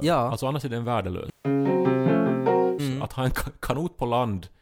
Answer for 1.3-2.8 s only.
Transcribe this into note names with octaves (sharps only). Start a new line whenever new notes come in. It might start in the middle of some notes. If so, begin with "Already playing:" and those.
C#3
F#3 C4
C3
F3 A3 C#4
C3
F#3 C4 F#4 A#4